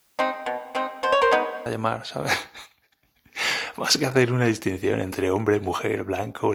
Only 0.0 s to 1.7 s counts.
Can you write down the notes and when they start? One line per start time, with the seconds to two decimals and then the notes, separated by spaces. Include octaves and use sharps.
0.19 G#3 C4 D#4
0.46 B2
0.75 G#3 C4 D#4
1.03 B2 C5
1.12 C#5
1.22 A#4 C5
1.31 G#3 B3 D#4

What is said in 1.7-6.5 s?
a llamar, ¿sabes? más que hacer una distinción entre hombre, mujer, blanco,